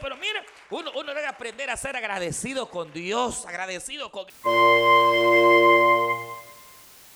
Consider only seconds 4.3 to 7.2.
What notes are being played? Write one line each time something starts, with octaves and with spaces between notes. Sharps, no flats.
A#2 C6